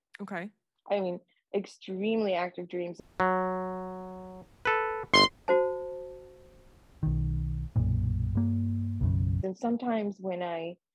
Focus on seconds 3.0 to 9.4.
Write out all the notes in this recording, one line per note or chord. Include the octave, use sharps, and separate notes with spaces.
F#3
A4 B4
G1 C6
F#4 C5 A5
B1 D#3
B1 F#2 A#2
G2 A#3
B1 F#2 C#3